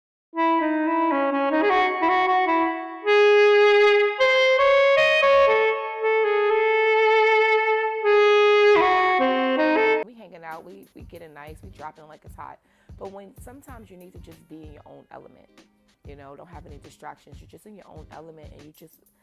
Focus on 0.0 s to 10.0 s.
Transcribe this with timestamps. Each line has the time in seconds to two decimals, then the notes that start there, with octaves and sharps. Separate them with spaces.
0.35 E4
0.61 D#4
0.87 E4
1.12 C#4
1.32 C#4
1.51 D#4
1.62 G#4
1.70 F#4
2.01 E4
2.09 F#4
2.27 F#4
2.47 E4
3.05 G#4
4.20 C5
4.59 C#5
4.97 D#5
5.22 C#5
5.48 A4
5.99 A4
6.24 G#4
6.50 A4
8.04 G#4
8.76 E4
8.81 F#4
9.19 C4
9.58 D#4
9.76 A4